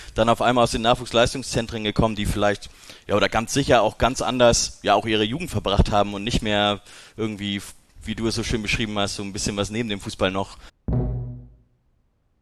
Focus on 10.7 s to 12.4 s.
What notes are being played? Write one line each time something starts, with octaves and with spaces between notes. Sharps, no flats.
A1 B2